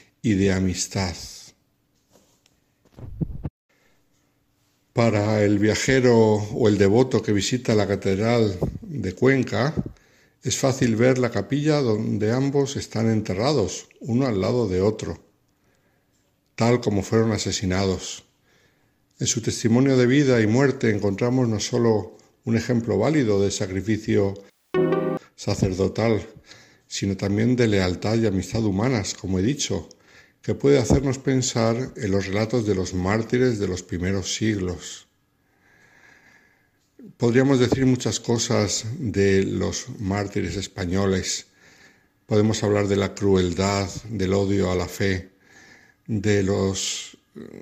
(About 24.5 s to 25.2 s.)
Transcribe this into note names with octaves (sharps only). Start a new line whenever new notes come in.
E3 G3 C4 D#4 F#4
G4